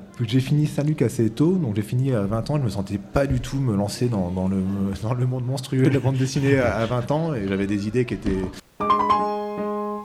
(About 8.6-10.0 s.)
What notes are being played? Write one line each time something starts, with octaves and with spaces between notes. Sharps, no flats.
G#3 D6
C6
B5
G#5 C6
G#3
G#3